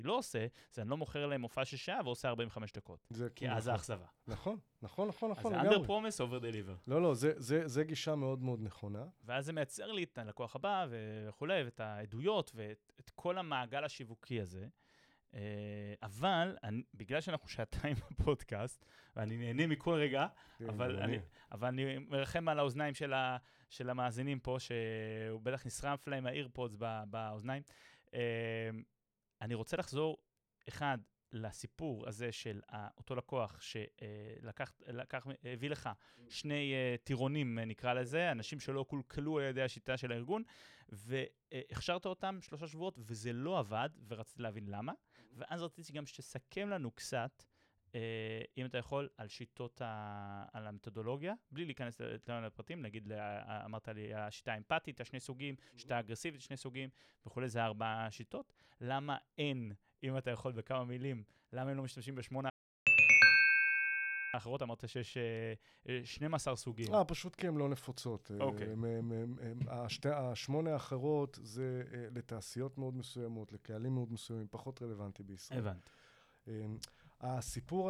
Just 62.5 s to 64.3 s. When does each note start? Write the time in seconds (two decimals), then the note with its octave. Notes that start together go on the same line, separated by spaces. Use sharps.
62.87 E7
62.98 D#7
63.09 C#7
63.22 G6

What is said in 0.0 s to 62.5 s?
לא עושה, זה אני לא מוכר להם מופע של שעה ועושה 45 דקות. זה כי אז זה אכזבה. נכון, נכון, נכון, אז נכון, זה לגמרי. under promise, over deliver. לא, לא, זה, זה, זה גישה מאוד מאוד נכונה. ואז זה מייצר לי את הלקוח הבא וכולי, ואת העדויות ואת את כל המעגל השיווקי הזה. אה, אבל אני, בגלל שאנחנו שעתיים בפודקאסט, ואני נהנה מכל רגע, כן, אבל אני, אבל אני מרחם על האוזניים של, ה, של המאזינים פה, שהוא בטח נשרף להם האירפודס באוזניים. אה, אני רוצה לחזור, אחד, לסיפור הזה של אותו לקוח שלקח, לקח, הביא לך שני uh, טירונים, נקרא לזה, אנשים שלא קולקלו על ידי השיטה של הארגון, והכשרת אותם שלושה שבועות, וזה לא עבד, ורציתי להבין למה. ואז רציתי גם שתסכם לנו קצת, uh, אם אתה יכול, על שיטות, ה... על המתודולוגיה, בלי להיכנס לפרטים, נגיד, אמרת לי, השיטה האמפתית, השני סוגים, שיטה אגרסיבית, שני סוגים וכולי, זה ארבע שיטות. למה אין אם אתה יכול בכמה מילים, למה הם לא משתמשים בשמונה